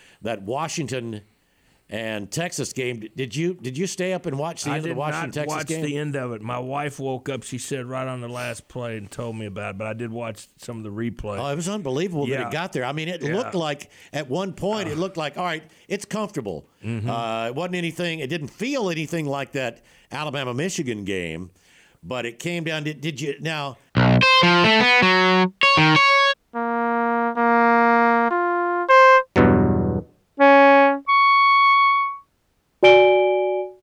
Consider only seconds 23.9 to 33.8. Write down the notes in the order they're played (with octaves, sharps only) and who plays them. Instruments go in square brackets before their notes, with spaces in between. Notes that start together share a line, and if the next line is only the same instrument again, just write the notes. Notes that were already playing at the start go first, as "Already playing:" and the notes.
[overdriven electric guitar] B1
C5
F3
A3
B3
F#3
C#5
D#3
C#5
[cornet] A#3
A#3
F4
C5
[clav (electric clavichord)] E2 G2 B2 F#3
[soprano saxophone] C#4
C#6
[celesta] F#4 D5 G#5 D7 G7